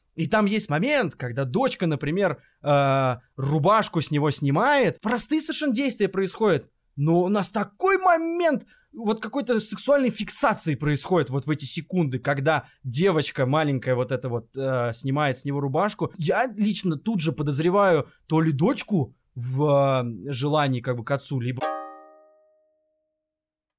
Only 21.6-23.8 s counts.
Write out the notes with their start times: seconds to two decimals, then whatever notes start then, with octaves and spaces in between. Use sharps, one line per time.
21.61 D#4 G4 C#5 D#5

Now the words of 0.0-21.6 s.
И там есть момент, когда дочка, например, э, рубашку с него снимает. Простые совершенно действия происходят. Но у нас такой момент вот какой-то сексуальной фиксации происходит вот в эти секунды, когда девочка маленькая вот эта вот э, снимает с него рубашку. Я лично тут же подозреваю то ли дочку, в желании как бы к отцу, либо